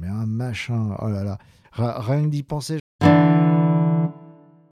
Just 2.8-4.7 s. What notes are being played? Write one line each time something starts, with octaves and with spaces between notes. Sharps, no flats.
D3 E3 D4